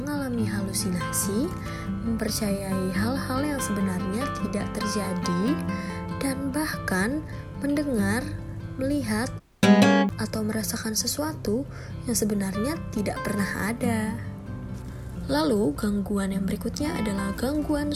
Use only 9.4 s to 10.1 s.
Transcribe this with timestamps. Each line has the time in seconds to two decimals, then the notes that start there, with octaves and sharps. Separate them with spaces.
9.63 G3 G#3 B3
9.82 A#3 C#4